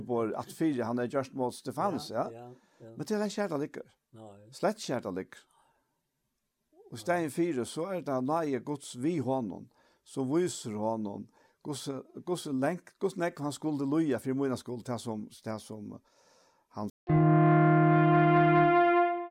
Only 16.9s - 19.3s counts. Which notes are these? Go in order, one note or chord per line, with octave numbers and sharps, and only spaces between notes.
D#3 F4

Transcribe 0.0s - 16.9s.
på at fire, han er just mot Stefanus, ja. ja. ja. Men det er ikke hjertet lykker. Slett kjærta hjertet lykker. Og stein fire, så er det nøye gods vi hånden, som viser hånden, gods lenk, gods nek han skulle løye, for mine skulle ta som, ta som han